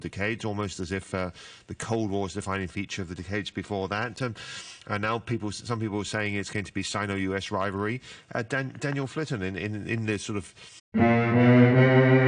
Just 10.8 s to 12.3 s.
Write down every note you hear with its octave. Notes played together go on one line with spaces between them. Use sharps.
A#2
B2
C3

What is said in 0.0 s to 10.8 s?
decades, almost as if uh, the Cold War is the defining feature of the decades before that. Um, and now, people, some people are saying it's going to be Sino-US rivalry. Uh, Dan- Daniel Flitton, in, in, in the sort of